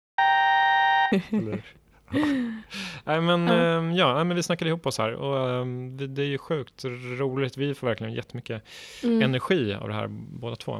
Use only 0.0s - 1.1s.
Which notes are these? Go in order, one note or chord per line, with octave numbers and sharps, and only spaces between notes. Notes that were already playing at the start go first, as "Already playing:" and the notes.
G5 A#5